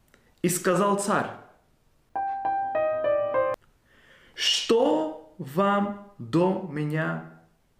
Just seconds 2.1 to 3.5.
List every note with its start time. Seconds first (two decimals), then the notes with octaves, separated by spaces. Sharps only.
2.15 G5
2.45 G5
2.75 D#5
3.04 D5
3.34 C5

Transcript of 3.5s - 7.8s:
что вам до меня,